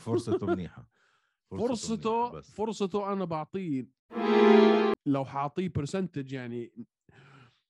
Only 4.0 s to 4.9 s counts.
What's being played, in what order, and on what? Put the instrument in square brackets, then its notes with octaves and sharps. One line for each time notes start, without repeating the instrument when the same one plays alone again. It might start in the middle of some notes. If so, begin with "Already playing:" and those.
[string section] A3 A#3 E4 F4 G4 G#4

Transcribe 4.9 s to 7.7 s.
لو حاعطيه percentage يعني